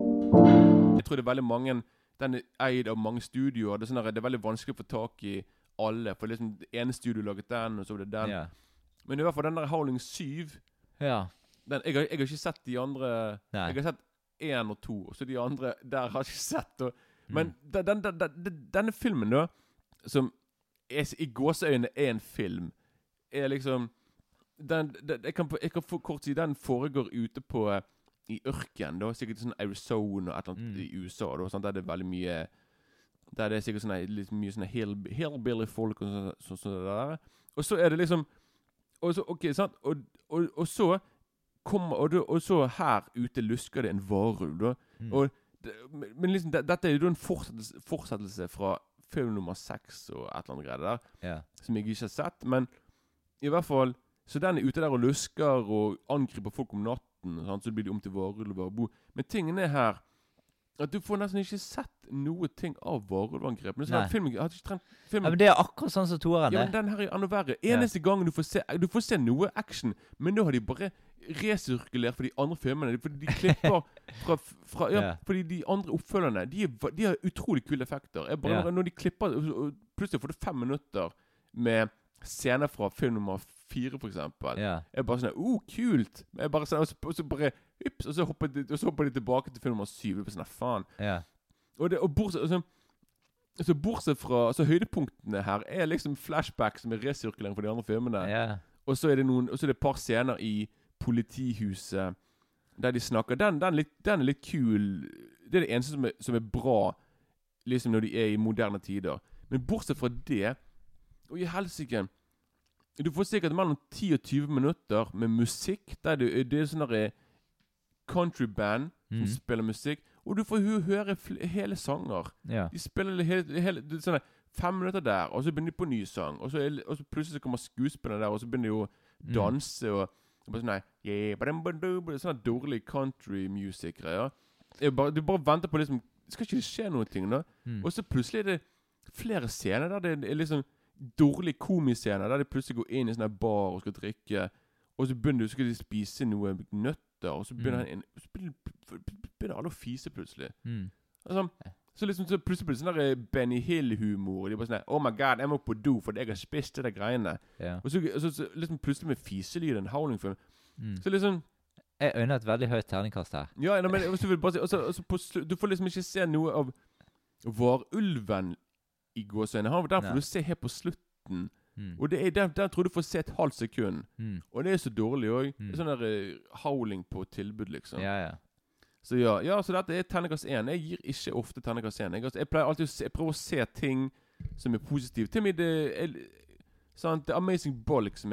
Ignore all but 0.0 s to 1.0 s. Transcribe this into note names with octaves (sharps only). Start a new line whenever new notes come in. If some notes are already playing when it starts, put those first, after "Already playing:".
Already playing: G3 A#3 D4
A2 F3 A3 D4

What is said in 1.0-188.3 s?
jeg tror det er veldig mange Den er eid av mange studioer. Det er, sånn der, det er veldig vanskelig å få tak i alle. For liksom det ene studio laget den, og så var det den. Ja. Men i hvert fall den der Howling 7 ja. den, jeg, har, jeg har ikke sett de andre Nei. Jeg har sett én og to, og så de andre der har jeg ikke sett. Og, Mm. men den, den, den, den, denne filmen, da, som er, i gåseøyne er en film, er liksom den, jeg, kan, jeg kan kort si den foregår ute på eh, i ørken, da, sikkert sånn Arizona og et eller annet Mm. i USA, da, sant, der det er veldig mye Der det er sikkert sånne, litt mye sånne hillbilly-folk og sånn så, så. Og så er det liksom Og så, ok, sant Og, og, og så kommer og, og så her ute lusker det en varulv. Mm. Og men liksom, det, dette er jo en fortsettelse, fortsettelse fra film nummer seks og et eller annet greier der Yeah. som jeg ikke har sett. Men i hvert fall Så den er ute der og lusker og angriper folk om natten. Sant? Så blir de om til varulver og bo. Men tingen er her at du får nesten ikke sett noe ting av varulvangrep. Men så Nei. har filmen, hadde ikke trengt ja, Men det er akkurat sånn som toeren. ja, men den her er enda verre. Eneste gangen du får se Du får se noe action, men da har de bare resirkulert for de andre filmene. Fordi de klipper fra, fra ja, Ja. Fordi de andre oppfølgerne De, er, de har utrolig kule effekter. Jeg bare, Ja. når, de klipper Plutselig får du fem minutter med scener fra film nummer fire, for eksempel. Ja. Jeg bare sånn oh, kult! Jeg bare sånn, og, så, og så bare Ups! Og så hopper de, og så hopper de tilbake til film nummer syv. Og sånn, faen. ja. Og, det, og bortsett, og så, så bortsett fra altså, Høydepunktene her er liksom flashback som er resirkulering for de andre filmene. ja. Og så er det noen Og så er det et par scener i politihuset der de snakker. Den, den, litt, den er litt kul. Det er det eneste som er, som er bra Liksom når de er i moderne tider. Men bortsett fra det Å, i helsike Du får sikkert mellom 10 og 20 minutter med musikk. Der det, det er sånn derre countryband som mm. spiller musikk. Og du får høre hele sanger. ja. De spiller hele, hele det er sånn Fem minutter der, og så begynner de på ny sang. Og så, og så plutselig så kommer skuespillerne der, og så begynner de å Mm. danse. Og, og bare sånn yeah, badum, badum, badum, Sånn dårlig country music-greier. Du bare venter på liksom Skal ikke det skje noe ting nå? Mm. Og så plutselig er det flere scener der det er liksom dårlige komiscener, der de plutselig går inn i sånn bar og skal drikke, og så begynner, så skal de spise noe nøtter, og så begynner, Mm. en, så begynner, alle å fise plutselig. Mm. Altså, så liksom så plutselig blir det sånn der Benny Hill-humor. De bare sånn Oh my god, jeg må på do fordi jeg har spist de greiene. ja. Og så, så, så liksom plutselig med fiselyd, en howling-film. Mm. Så liksom Jeg øyner et veldig høyt terningkast her. Ja, nei, men og så vil bare si og så- og så på Du får liksom ikke se noe av varulven i gåseøynene. Han- Den får Nei. du se helt på slutten. Mm. Og det er der, der tror du får se et halvt sekund. Mm. Og det er så dårlig òg. Mm. Sånn der eh, howling på tilbud, liksom. Ja, ja. Så ja, ja, så dette er terningkast 1. Jeg gir ikke ofte terningkast 1. Jeg, jeg pleier alltid å se, jeg prøver å se ting som er positive. Til og med det er, sant, The Amazing Ball, liksom.